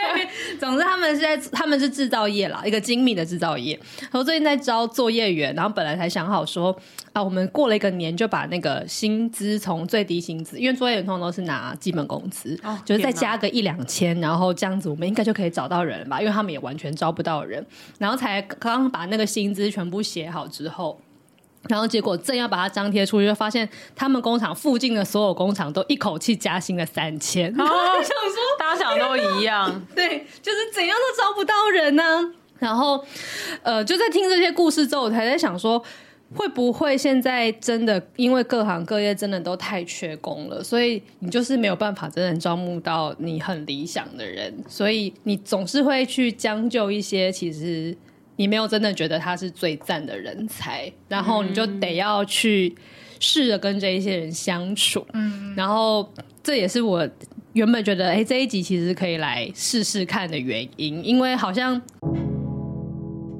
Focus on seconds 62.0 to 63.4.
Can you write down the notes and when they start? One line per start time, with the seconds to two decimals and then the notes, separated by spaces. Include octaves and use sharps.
62.02 E1 E2 C#3 E3